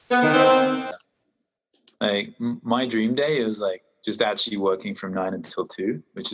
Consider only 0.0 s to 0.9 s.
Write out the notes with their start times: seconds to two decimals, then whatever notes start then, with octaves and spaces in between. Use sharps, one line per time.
0.11 B3
0.23 D#3
0.34 C4